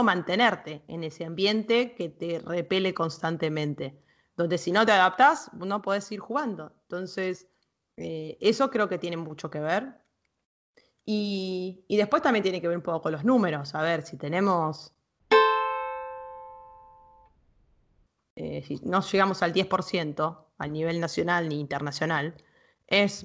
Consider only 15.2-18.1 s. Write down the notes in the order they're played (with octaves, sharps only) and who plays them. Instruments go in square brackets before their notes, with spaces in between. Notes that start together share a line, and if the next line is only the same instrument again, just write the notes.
[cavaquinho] A4 C5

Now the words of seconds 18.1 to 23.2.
eh, si no llegamos al 10% a nivel nacional ni internacional, es